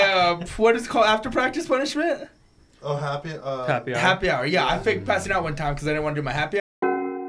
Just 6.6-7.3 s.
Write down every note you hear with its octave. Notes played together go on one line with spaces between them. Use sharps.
C#4 F#4 A#4 F#5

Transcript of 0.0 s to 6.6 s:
uh, what is it called after practice punishment Oh, happy. Uh, Happy hour. happy hour. Yeah, I faked passing out one time because I didn't want to do my happy